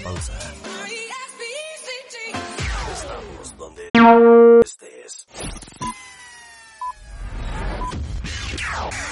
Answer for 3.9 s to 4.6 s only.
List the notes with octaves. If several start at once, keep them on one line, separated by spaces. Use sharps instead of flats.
A#3